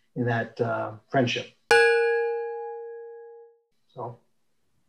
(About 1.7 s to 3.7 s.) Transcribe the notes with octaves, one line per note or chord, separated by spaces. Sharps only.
A#4 G#5 G#6